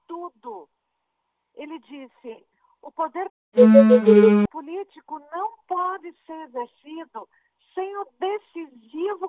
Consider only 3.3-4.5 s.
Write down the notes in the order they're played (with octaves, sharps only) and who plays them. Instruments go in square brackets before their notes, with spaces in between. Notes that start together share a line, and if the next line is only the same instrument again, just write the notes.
[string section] A3 [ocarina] B4
[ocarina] C#5
B4
[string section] G#3 [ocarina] A4
[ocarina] G#4
A4